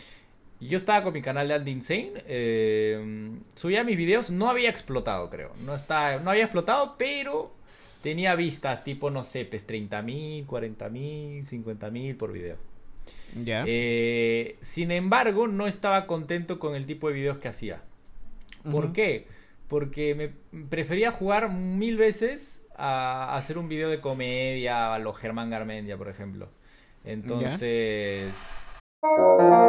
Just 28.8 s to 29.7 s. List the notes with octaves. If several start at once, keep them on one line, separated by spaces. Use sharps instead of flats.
D#4
F#2
F3
A#3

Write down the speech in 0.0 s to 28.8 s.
Yo estaba con mi canal de Andy Insane. eh, subía mis videos. No había explotado, creo. No, está, no había explotado, pero tenía vistas tipo, no sé, pues 30 mil, 40 mil, 50 mil por video. Ya. Eh, sin embargo, no estaba contento con el tipo de videos que hacía. ¿Por qué? Porque me prefería jugar mil veces a hacer un video de comedia a los Germán Garmendia, por ejemplo. Entonces,